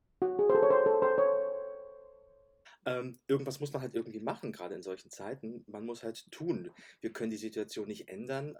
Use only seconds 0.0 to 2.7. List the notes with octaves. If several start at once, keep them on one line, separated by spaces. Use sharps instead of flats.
F#4
G#4
C5
A4
C#5
C5
A4
C5
C#5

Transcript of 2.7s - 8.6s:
Ähm, irgendwas muss man halt irgendwie machen, gerade in solchen Zeiten. Man muss halt tun. Wir können die Situation nicht ändern.